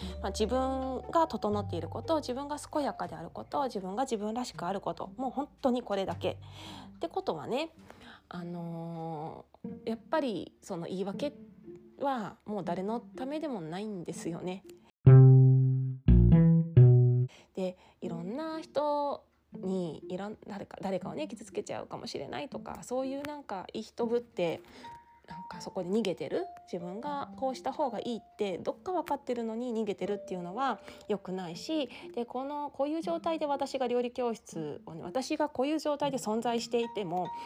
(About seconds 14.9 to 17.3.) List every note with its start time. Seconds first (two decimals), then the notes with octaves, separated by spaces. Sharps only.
15.07 C3
16.08 A#1
16.32 E3
16.77 B2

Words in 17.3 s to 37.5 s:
でいろんな人にいろん誰か誰かをね傷つけちゃうかもしれないとかそういうなんかいい人ぶってなんかそこで逃げてる自分がこうした方がいいってどっか分かってるのに逃げてるっていうのは良くないしでこのこういう状態で私が料理教室をね私がこういう状態で存在していても